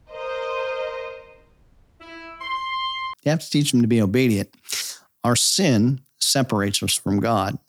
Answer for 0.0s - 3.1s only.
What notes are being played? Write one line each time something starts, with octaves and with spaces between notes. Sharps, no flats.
A#4 C5 D#5
E4
C6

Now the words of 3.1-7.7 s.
You have to teach them to be obedient. Our sin separates us from God.